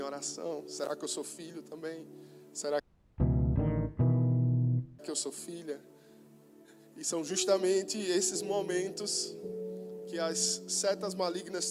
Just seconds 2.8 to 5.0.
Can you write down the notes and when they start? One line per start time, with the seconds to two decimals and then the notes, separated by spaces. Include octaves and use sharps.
3.20 C#2 B2 E3
3.56 A1 D3 D#3
3.99 B2 D#3 E3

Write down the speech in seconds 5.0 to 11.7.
que eu sou filha? E são justamente esses momentos que as setas malignas